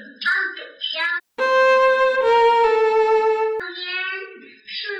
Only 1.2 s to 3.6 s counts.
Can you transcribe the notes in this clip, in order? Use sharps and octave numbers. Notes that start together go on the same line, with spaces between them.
C5
A#4
A4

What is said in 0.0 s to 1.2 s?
放着香